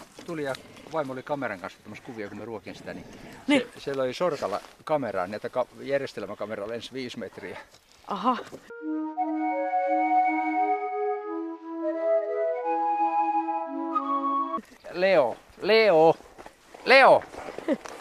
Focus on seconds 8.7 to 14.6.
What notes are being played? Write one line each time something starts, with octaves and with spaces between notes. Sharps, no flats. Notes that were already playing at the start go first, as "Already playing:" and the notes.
Already playing: A#4
D#4
D#4 F#5
E5
F#5
C#5
D#4
D#4
G#4
G#4
E4
E4
D#5
G#4 E5
D#5
B4 E5
F#5
E4 G#5
E4
E4
C#4
D#6
E4 C#6
E4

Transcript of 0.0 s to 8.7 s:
tuli ja vaimo oli kameran kanssa ottamassa kuvia, kun mä ruokin sitä, niin, niin. Se, siellä oli sorkalla kameraa, että ka- järjestelmäkamera lensi viisi metriä. Aha.